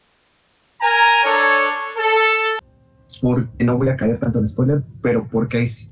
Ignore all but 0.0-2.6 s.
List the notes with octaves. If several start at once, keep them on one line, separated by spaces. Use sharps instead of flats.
A#4 G#5 A#5
D4 A4 C#5
A4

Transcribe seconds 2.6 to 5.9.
porque no voy a caer tanto en spoiler, pero porque hay